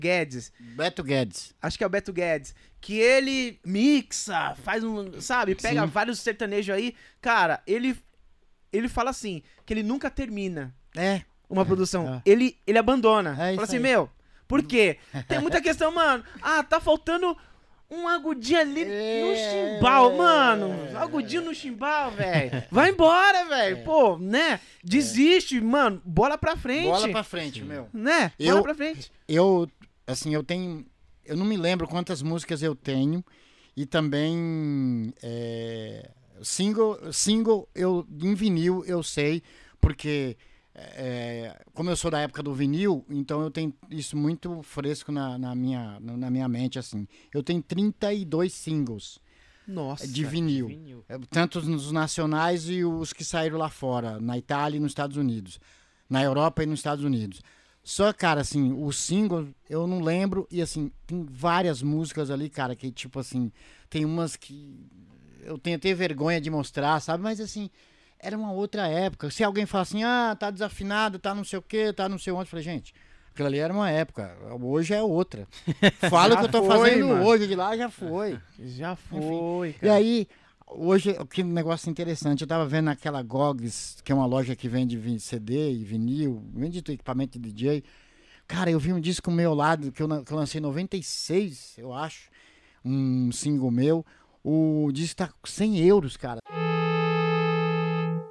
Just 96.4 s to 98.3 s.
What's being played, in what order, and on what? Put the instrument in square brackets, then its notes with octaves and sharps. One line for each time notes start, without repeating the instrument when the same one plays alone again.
[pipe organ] E3 [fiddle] G#4 A4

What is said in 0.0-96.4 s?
Guedes. Beto Guedes. Acho que é o Beto Guedes. Que ele mixa, faz um. Sabe, pega Sim. vários sertanejos aí. Cara, ele. Ele fala assim, que ele nunca termina É. uma produção. é. Ele, ele abandona. É Fala assim, aí. meu, por quê? Tem muita questão, mano. Ah, tá faltando um agudinho ali no É. chimbal, mano. Agudinho no chimbal, velho. Vai embora, velho. Pô, né? Desiste, mano. Bola pra frente. Bola pra frente, meu. Né? Eu- Bola pra frente. Eu, assim, eu tenho. Eu não me lembro quantas músicas eu tenho. E também. é, single, single eu, em vinil eu sei, porque. é, como eu sou da época do vinil, então eu tenho isso muito fresco na, na minha, na minha mente, assim. Eu tenho 32 singles Nossa. de vinil. Vinil. É, Tanto os nacionais e os que saíram lá fora, na Itália e nos Estados Unidos. Na Europa e nos Estados Unidos. Só, cara, assim, o single eu não lembro. E, assim, tem várias músicas ali, cara, que, tipo assim, tem umas que eu tenho até vergonha de mostrar, sabe? Mas, assim, era uma outra época. Se alguém fala assim, ah, tá desafinado, tá não sei o quê, tá não sei onde, eu falei, gente. Aquilo ali era uma época, hoje é outra. Fala o que eu tô foi, fazendo mano. hoje, de lá já foi. Já foi, E aí, hoje, que negócio interessante, eu tava vendo aquela GOGS, que é uma loja que vende CD e vinil, vende equipamento de DJ. Cara, eu vi um disco meu lá, do- que eu, que eu lancei em 96, eu acho, um single meu. O disco tá com 100 euros, cara,